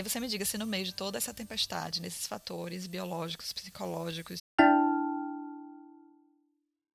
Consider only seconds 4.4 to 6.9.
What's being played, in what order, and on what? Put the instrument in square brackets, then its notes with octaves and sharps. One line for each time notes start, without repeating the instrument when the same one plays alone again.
[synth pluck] D4 E4 G5 A5 F6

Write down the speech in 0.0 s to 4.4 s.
você me diga se no meio de toda essa tempestade, nesses fatores biológicos, psicológicos,